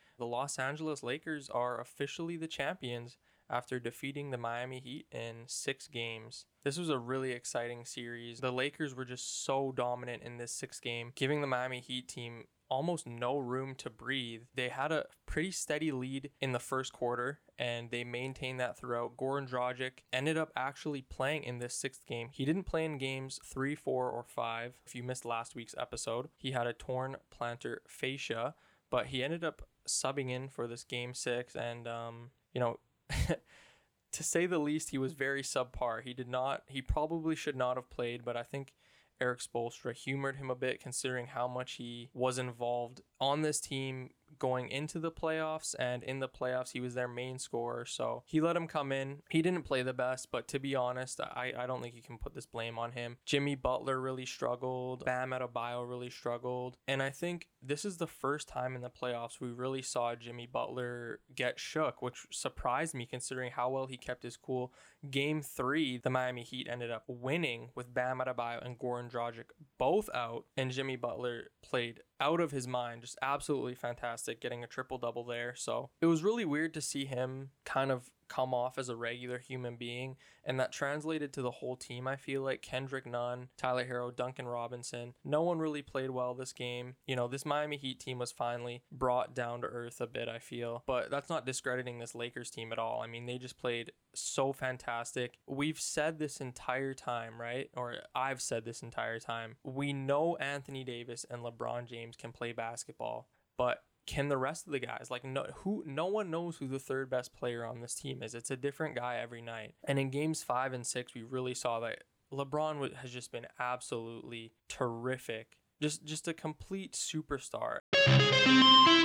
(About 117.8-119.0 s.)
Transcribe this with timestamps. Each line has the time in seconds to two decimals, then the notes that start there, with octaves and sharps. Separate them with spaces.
117.94 C#5
118.07 C2
118.20 G#4
118.33 C5
118.46 C4
118.62 C6
118.87 E4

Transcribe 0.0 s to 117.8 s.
The Los Angeles Lakers are officially the champions after defeating the Miami Heat in six games. This was a really exciting series. The Lakers were just so dominant in this six game, giving the Miami Heat team almost no room to breathe. They had a pretty steady lead in the first quarter and they maintained that throughout. Goran Dragic ended up actually playing in this sixth game. He didn't play in games three, four, or five. If you missed last week's episode, he had a torn plantar fascia, but he ended up subbing in for this game six and um, you know to say the least, he was very subpar. He did not, he probably should not have played, but I think Erik Spoelstra humored him a bit considering how much he was involved on this team going into the playoffs and in the playoffs he was their main scorer so he let him come in. He didn't play the best but to be honest i, I don't think you can put this blame on him. Jimmy butler really struggled. Bam adebayo really struggled. And i think this is the first time in the playoffs we really saw jimmy butler get shook which surprised me considering how well he kept his cool. Game three the miami heat ended up winning with bam adebayo and goran dragic both out and jimmy butler played out of his mind, just absolutely fantastic, getting a triple double there. So it was really weird to see him kind of come off as a regular human being, and that translated to the whole team. I feel like Kendrick Nunn, Tyler Herro, Duncan Robinson, no one really played well this game. You know, this Miami Heat team was finally brought down to earth a bit, I feel, but that's not discrediting this Lakers team at all. I mean, they just played so fantastic. We've said this entire time, right? Or I've said this entire time. We know Anthony Davis and LeBron James can play basketball, but can the rest of the guys like no who no one knows who the third best player on this team is. It's a different guy every night. And in games 5 and 6 we really saw that LeBron has just been absolutely terrific just just a complete superstar.